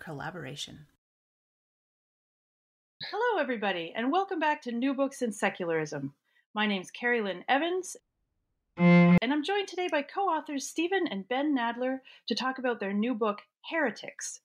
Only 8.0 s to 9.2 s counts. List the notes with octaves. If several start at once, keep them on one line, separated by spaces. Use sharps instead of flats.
F3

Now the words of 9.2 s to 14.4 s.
and I'm joined today by co authors Steven and Ben Nadler to talk about their new book, Heretics